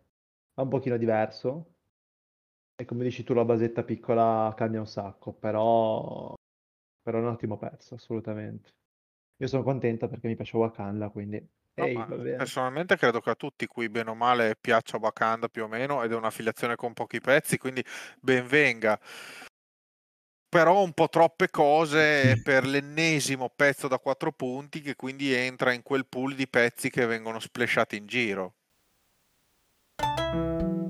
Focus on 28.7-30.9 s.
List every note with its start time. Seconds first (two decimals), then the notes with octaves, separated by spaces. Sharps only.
29.99 C2 B2 D4 A5
30.17 E4 E5
30.33 E3
30.60 F#3